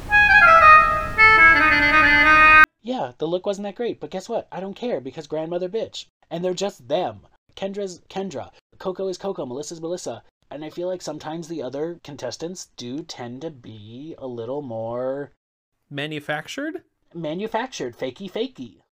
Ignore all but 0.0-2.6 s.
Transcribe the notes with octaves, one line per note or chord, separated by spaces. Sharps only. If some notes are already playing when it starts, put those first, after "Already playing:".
G#5
G5
G#5
F5
E5
D#5
A4
E4
D4
D#4
D4
D4
D#4
D4
D#4